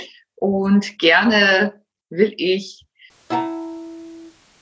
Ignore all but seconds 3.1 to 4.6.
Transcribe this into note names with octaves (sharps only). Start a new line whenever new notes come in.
E4 F#5 A5 A#5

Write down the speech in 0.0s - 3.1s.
und gerne will ich